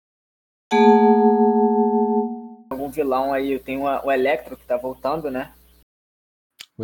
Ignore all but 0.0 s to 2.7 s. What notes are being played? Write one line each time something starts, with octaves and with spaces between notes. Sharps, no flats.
A3 A#3 G#4 F#5 A5